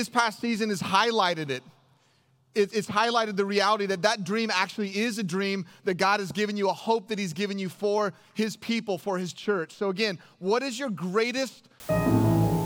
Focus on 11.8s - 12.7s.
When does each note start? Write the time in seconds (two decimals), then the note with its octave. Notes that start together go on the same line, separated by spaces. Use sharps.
11.89 A#1 D#5
12.06 A2
12.24 E3
12.40 A#1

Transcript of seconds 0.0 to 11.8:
this past season has highlighted it it's highlighted the reality that that dream actually is a dream that God has given you, a hope that He's given you for His people, for His church. So, again, what is your greatest